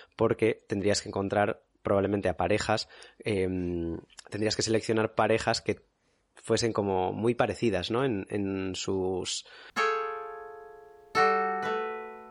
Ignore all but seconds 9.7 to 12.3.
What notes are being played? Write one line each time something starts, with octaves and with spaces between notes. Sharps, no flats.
F4 G#4 A4 C#5 G5
G3 F#4 A4
A3 B4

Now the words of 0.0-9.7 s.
porque tendrías que encontrar probablemente a parejas, eh, tendrías que seleccionar parejas que fuesen como muy parecidas, ¿no? En, en sus,